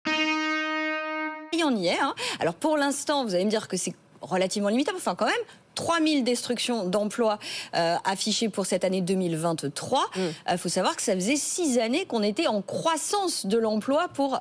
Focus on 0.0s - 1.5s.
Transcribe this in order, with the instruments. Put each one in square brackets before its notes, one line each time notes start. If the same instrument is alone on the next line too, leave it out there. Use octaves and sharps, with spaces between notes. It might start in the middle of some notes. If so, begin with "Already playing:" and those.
[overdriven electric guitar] D#4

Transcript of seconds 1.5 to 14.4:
y est, on y est. Hein. Alors, pour l'instant, vous allez me dire que c'est relativement limitable, enfin quand même, 3000 destructions d'emplois euh, affichées pour cette année 2023. Il mm. euh, faut savoir que ça faisait six années qu'on était en croissance de l'emploi pour